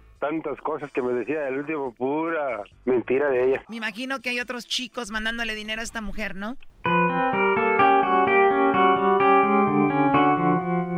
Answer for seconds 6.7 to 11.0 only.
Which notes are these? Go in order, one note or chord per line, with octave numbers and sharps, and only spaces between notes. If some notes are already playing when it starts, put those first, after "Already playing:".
F3 B4
C4
G3 A#4
A#3 A4
C#4 G4
G3 F#4
A#3 G4
C#4
G3 F#4
G3
C#4 G4
G#3
D3
C#4
D3 F#4
F3
F3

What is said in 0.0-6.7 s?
Tantas cosas que me decía el último, pura mentira de ella. Me imagino que hay otros chicos mandándole dinero a esta mujer, ¿no?